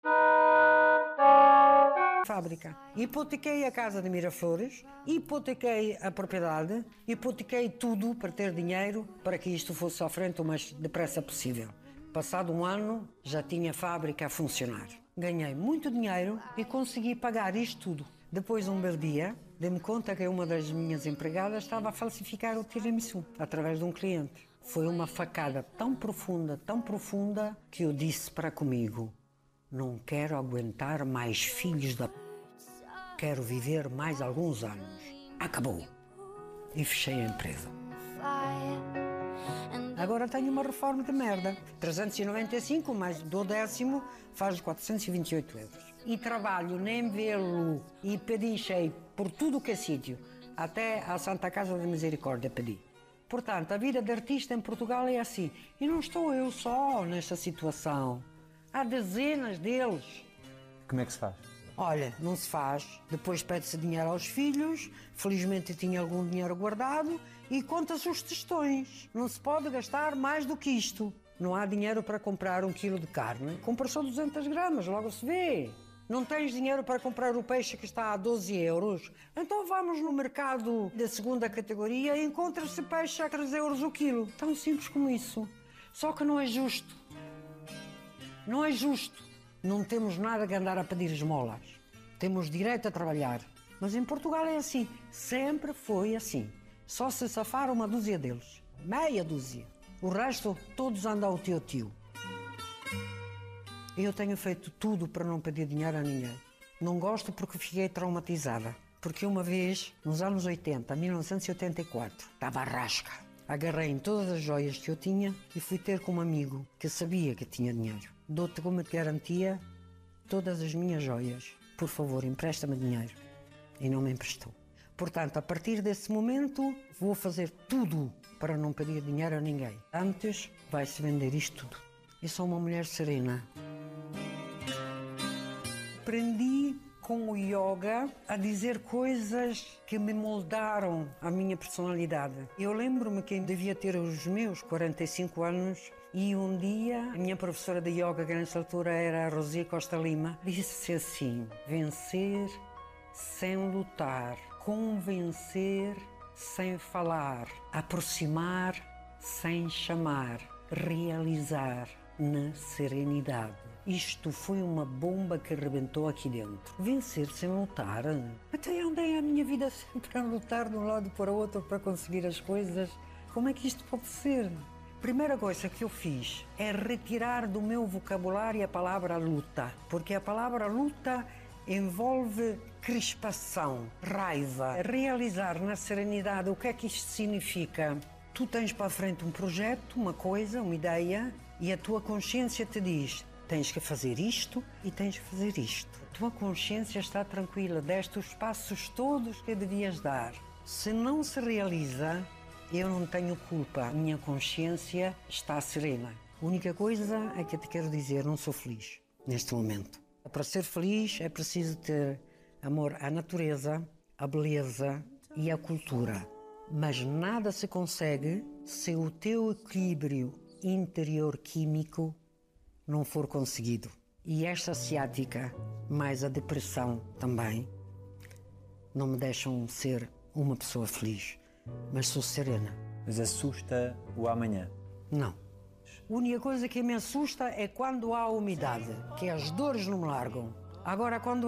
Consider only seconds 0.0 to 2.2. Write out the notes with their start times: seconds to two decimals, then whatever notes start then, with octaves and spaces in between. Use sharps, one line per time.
0.05 D#4 B4
1.18 C#4 C#5 D5
1.96 F#4 F#5 G5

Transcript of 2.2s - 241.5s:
fábrica. Hipotequei a casa de Miraflores, hipotequei a propriedade, hipotequei tudo para ter dinheiro para que isto fosse à frente o mais depressa possível. Passado um ano, já tinha a fábrica a funcionar. Ganhei muito dinheiro e consegui pagar isto tudo. Depois, um belo dia, dei-me conta que uma das minhas empregadas estava a falsificar o tiramisu através de um cliente. Foi uma facada tão profunda, tão profunda, que eu disse para comigo: Não quero aguentar mais filhos da. p***. Quero viver mais alguns anos. Acabou. E fechei a empresa. Agora tenho uma reforma de merda. 395 mais do décimo faz 428 euros. E trabalho nem vê-lo e pedinchei por tudo o que é sítio. Até à Santa Casa da Misericórdia pedi. Portanto, a vida de artista em Portugal é assim. E não estou eu só nesta situação. Há dezenas deles. Como é que se faz? Olha, não se faz. Depois pede-se dinheiro aos filhos. Felizmente tinha algum dinheiro guardado e conta-se os testões. Não se pode gastar mais do que isto. Não há dinheiro para comprar um quilo de carne. Compra só 200 gramas, logo se vê. Não tens dinheiro para comprar o peixe que está a 12 euros? Então vamos no mercado da segunda categoria e encontra-se peixe a 3 euros o quilo. Tão simples como isso. Só que não é justo. Não é justo. Não temos nada que andar a pedir esmolas. Temos direito a trabalhar. Mas em Portugal é assim. Sempre foi assim. Só se safaram uma dúzia deles. Meia dúzia. O resto, todos andam ao tio-tio. Eu tenho feito tudo para não pedir dinheiro a ninguém. Não gosto porque fiquei traumatizada. Porque uma vez, nos anos 80, 1984, estava a rasca. Agarrei em todas as joias que eu tinha e fui ter com um amigo que sabia que tinha dinheiro. Dou-te como te garantia todas as minhas joias. Por favor, empresta-me dinheiro. E não me emprestou. Portanto, a partir desse momento, vou fazer tudo para não pedir dinheiro a ninguém. Antes, vai-se vender isto tudo. Eu sou uma mulher serena. Aprendi com o yoga a dizer coisas que me moldaram a minha personalidade. Eu lembro-me que devia ter os meus 45 anos e um dia a minha professora de yoga, que nessa altura era a Rosia Costa Lima, disse assim: vencer sem lutar, convencer sem falar, aproximar sem chamar, realizar na serenidade. Isto foi uma bomba que arrebentou aqui dentro. Vencer sem lutar. Até andei a minha vida sempre a lutar de um lado para o outro para conseguir as coisas. Como é que isto pode ser? Primeira coisa que eu fiz é retirar do meu vocabulário a palavra luta, porque a palavra luta envolve crispação, raiva. Realizar na serenidade o que é que isto significa? Tu tens para frente um projeto, uma coisa, uma ideia, e a tua consciência te diz: tens que fazer isto e tens que fazer isto. A tua consciência está tranquila, deste os passos todos que devias dar. Se não se realiza, eu não tenho culpa, minha consciência está serena. A única coisa é que eu te quero dizer: não sou feliz neste momento. Para ser feliz é preciso ter amor à natureza, à beleza e à cultura. Mas nada se consegue se o teu equilíbrio interior químico não for conseguido. E esta ciática, mais a depressão também, não me deixam ser uma pessoa feliz, mas sou serena. Mas assusta o amanhã. Não. A única coisa que me assusta é quando há umidade, que as dores não me largam. Agora, quando